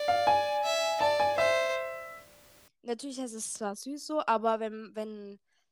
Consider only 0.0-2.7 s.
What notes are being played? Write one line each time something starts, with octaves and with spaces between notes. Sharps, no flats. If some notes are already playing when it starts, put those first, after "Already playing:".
Already playing: D5
F5
G#5
E5
D5 A5
G#5
C5 E5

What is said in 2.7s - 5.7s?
natürlich heißt es zwar süß so, aber wenn, wenn